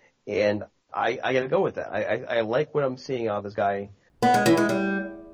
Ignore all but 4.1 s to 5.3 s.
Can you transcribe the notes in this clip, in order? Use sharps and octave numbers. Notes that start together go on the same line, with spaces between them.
B3
G#3
E3
G#3
G3